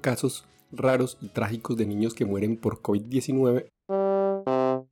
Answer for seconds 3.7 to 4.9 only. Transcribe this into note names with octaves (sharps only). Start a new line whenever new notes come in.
G3
C3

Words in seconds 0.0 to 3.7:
casos raros y trágicos de niños que mueren por COVID-19